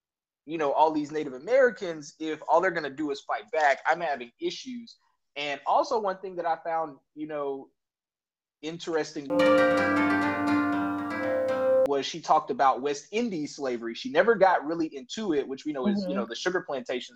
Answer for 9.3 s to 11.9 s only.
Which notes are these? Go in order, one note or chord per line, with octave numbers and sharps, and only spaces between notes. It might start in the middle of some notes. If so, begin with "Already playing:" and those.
Already playing: G2 F3 C5
A#4 D5
A#3
G4 A#4
G2
E4 G4
A#3 F4 A4
G4
A#2 D4 F4
A#2 D4 F4
G3
A#3
C4 E4
A#2
G3 C4